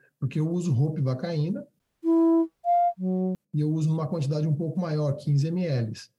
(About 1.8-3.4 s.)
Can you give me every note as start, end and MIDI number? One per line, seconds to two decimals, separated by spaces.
2.04 2.42 64
2.65 2.88 77
2.98 3.33 54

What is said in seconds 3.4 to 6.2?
e eu uso numa quantidade um pouco maior, 15 ml.